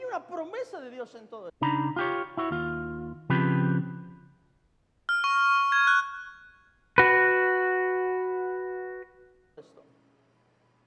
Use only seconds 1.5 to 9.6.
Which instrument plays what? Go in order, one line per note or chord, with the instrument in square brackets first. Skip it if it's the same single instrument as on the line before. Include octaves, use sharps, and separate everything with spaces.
[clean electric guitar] C#3 D4 D#4 A#5 B5
F4 G4 C#5
E4 F#4 C#5
D#2 F4
C#3 F3 C4 G4 B4
[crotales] F6
C#6
G#6
F#6
[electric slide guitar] F#4 B4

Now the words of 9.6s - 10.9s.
esto.